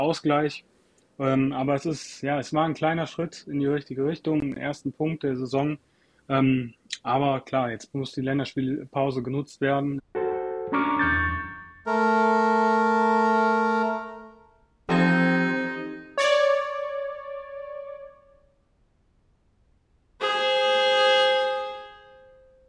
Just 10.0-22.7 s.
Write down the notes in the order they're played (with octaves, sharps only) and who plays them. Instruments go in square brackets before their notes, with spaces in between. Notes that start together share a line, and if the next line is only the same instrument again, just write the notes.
[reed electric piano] F#4 A4 C5
C#4 D4 A#5 C#6 D6 F6
E2 C#6 G6 A6
[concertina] A3 A#4
[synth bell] E3 G4 G#6 [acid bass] F3 [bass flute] C4 [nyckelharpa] D#4
[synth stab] C#5 D5
[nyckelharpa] G#4 C5